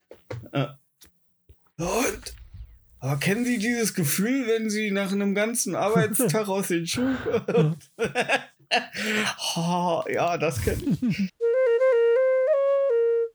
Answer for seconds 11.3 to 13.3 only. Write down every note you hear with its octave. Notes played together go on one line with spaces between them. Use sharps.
A#4
C5
A#4
C5
A#4
C5
D#5
C#5
A#4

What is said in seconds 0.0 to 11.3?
Ja. Und aber kennen Sie dieses Gefühl, wenn Sie nach einem ganzen Arbeitstag aus den Schuhen oh, ja, das kennt